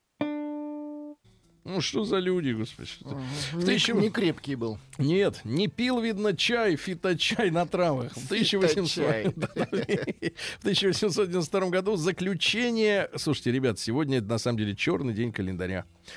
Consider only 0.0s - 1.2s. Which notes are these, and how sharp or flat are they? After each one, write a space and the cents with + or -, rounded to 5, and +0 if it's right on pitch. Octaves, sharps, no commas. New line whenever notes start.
D4 +15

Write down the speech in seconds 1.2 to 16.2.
Ну, что за люди, господи. В Не, тысячу- не крепкий был. Нет, не пил, видно, чай, фиточай на травах. В 1800... Фиточай. В 1892 году заключение... Слушайте, ребят, сегодня на самом деле черный день календаря.